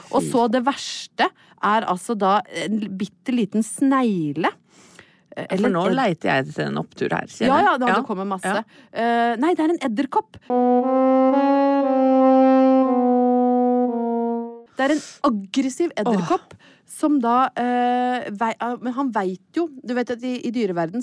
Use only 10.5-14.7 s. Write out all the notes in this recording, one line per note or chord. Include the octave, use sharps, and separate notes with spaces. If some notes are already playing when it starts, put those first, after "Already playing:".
Already playing: B3
C4
C#4
C4
B3
A#3